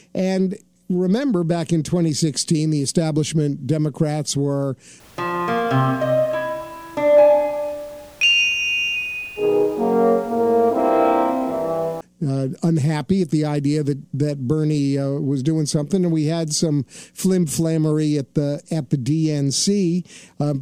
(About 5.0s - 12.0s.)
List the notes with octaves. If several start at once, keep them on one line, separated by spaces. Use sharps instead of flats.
F3
A#3
C3
D#5
E4
D4
G#5
D#7 F7
B2 D#3 G#4
C#3 F#3 A#3
A2 A#3
G2 A#2 A#3 C4 E4
G2 E3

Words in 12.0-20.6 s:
uh, unhappy at the idea that that Bernie uh, was doing something, and we had some flim flammery at the at the DNC. Um,